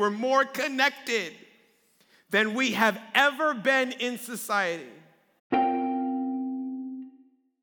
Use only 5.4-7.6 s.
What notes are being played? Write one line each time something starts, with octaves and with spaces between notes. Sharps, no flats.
C4 C#4 F4 A#4 F5 G5